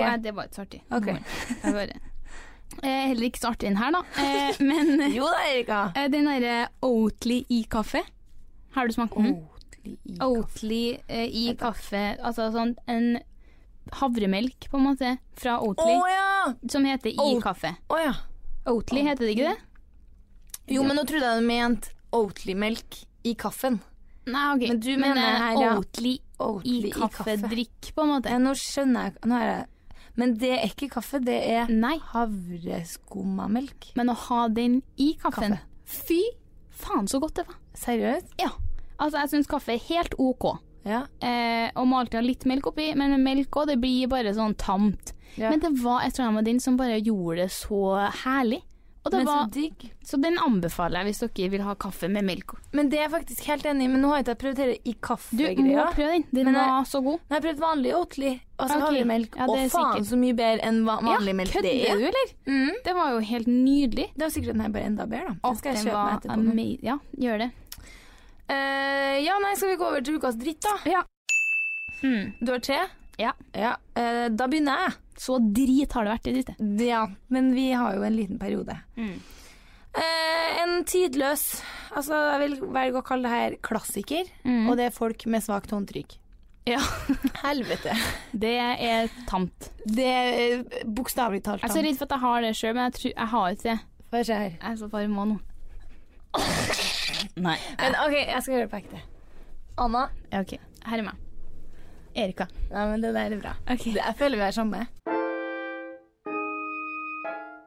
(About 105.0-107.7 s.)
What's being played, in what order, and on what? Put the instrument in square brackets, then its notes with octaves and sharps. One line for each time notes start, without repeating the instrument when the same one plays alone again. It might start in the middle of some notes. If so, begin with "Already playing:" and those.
[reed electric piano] E4 C5 [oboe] G4 [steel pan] A4 F5 A5
[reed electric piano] D#4 [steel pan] G#4 [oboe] D#6
[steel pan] E5 G#5 [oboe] F5